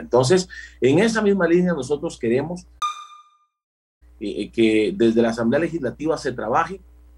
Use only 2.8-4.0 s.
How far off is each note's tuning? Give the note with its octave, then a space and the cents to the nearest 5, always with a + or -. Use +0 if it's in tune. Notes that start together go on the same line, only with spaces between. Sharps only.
D6 +40